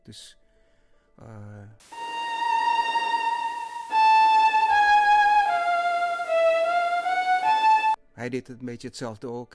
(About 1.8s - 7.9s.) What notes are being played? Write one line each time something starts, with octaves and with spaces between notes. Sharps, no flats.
A#5
A5
G#5
F5
E5
F5
F#5
A5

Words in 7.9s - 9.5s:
hij deed het een beetje hetzelfde ook.